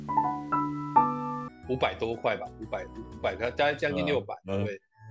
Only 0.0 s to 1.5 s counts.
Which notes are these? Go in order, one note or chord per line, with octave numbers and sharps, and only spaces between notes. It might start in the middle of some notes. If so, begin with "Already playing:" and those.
Already playing: D2
D4 B5
A5
F#5 B5
D3 B5 E6
B3 A5 D6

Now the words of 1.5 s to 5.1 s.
五百多块吧，五百五百，它大概将近六百，对，